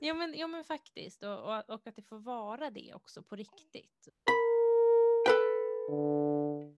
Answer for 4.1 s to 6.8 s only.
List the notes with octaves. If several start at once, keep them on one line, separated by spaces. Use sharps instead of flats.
A#4 B5
A4 B4 G5
D3